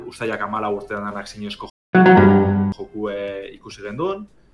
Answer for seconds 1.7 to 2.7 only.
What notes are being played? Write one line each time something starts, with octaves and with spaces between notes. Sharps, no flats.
F#3
F#3
G2